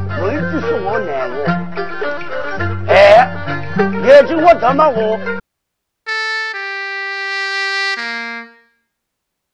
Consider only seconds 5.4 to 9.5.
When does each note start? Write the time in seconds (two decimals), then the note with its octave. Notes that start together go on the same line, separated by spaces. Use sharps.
6.07 A4
6.54 G4
7.97 A#3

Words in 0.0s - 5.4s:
门句说我难我。哎，有句话怎么话？